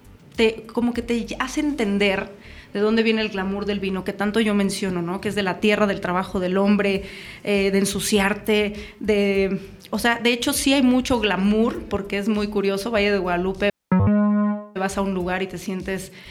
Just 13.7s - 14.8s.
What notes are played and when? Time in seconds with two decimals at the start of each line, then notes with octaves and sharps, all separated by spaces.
13.92 F#3
13.99 G2
14.07 G#3